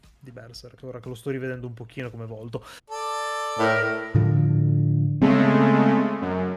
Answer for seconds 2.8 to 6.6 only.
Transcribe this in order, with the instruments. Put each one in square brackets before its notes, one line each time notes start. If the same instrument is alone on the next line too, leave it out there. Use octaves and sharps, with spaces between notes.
[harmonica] A4 D5
[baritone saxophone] A2 [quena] A#4
[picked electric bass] A2 D3 F3
[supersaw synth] C#3 G#3 A3 [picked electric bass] B3 C4
[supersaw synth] F#2